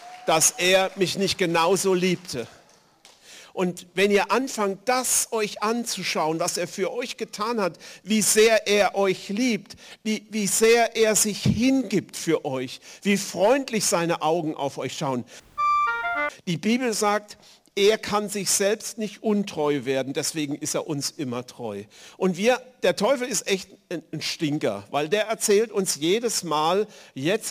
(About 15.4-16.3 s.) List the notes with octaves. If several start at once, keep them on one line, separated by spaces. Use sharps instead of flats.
D6
A#4
F5
D4